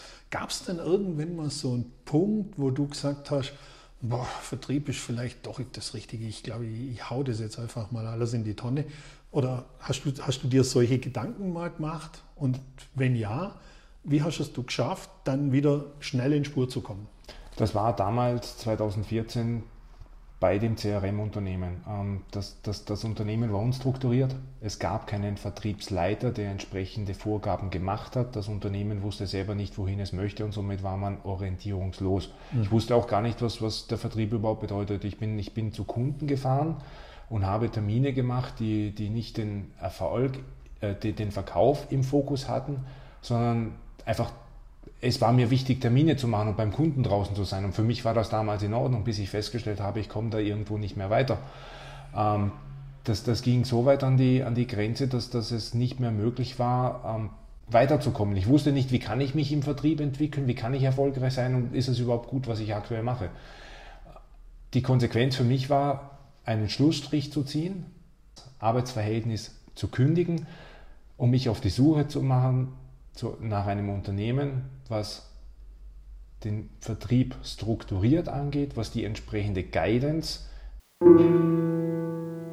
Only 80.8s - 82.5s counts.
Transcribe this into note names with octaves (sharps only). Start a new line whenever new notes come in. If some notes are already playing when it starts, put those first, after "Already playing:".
F3
E3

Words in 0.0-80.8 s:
Gab es denn irgendwann mal so einen Punkt, wo du gesagt hast, boah, Vertrieb ist vielleicht doch das Richtige, ich glaube, ich, ich hau das jetzt einfach mal alles in die Tonne? Oder hast du, hast du dir solche Gedanken mal gemacht? Und wenn ja, wie hast es du geschafft, dann wieder schnell in Spur zu kommen? Das war damals 2014 bei dem CRM-Unternehmen. Ähm, das, das, das Unternehmen war unstrukturiert. Es gab keinen Vertriebsleiter, der entsprechende Vorgaben gemacht hat. Das Unternehmen wusste selber nicht, wohin es möchte und somit war man orientierungslos. Mhm. Ich wusste auch gar nicht, was, was der Vertrieb überhaupt bedeutet. Ich bin, ich bin zu Kunden gefahren und habe Termine gemacht, die, die nicht den Erfolg, äh, den Verkauf im Fokus hatten, sondern einfach es war mir wichtig, Termine zu machen und beim Kunden draußen zu sein. Und für mich war das damals in Ordnung, bis ich festgestellt habe, ich komme da irgendwo nicht mehr weiter. Ähm, das, das ging so weit an die, an die Grenze, dass, dass es nicht mehr möglich war, ähm, weiterzukommen. Ich wusste nicht, wie kann ich mich im Vertrieb entwickeln, wie kann ich erfolgreich sein und ist es überhaupt gut, was ich aktuell mache. Die Konsequenz für mich war, einen Schlussstrich zu ziehen, Arbeitsverhältnis zu kündigen, um mich auf die Suche zu machen zu, nach einem Unternehmen, was den Vertrieb strukturiert angeht, was die entsprechende Guidance